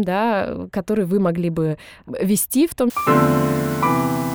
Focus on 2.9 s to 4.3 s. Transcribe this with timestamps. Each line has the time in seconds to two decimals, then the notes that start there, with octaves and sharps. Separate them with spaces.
2.97 D6
3.06 E2 D3 F3 A3 C4 C6 E6
3.82 C3 E3 B3 B5 D6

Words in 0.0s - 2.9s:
да, которые вы могли бы вести в том